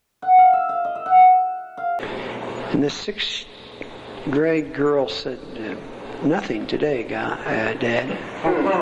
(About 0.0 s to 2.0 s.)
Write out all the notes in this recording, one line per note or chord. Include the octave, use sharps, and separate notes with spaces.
F#5
F5
E5
F5
D#5
E5
F#5
F5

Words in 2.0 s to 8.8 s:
And the sixth grade girl said, nothing today, guy, uh, Dad.